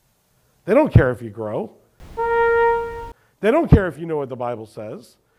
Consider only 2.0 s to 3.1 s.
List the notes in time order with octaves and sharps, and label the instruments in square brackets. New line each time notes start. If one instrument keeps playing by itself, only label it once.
[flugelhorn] A#4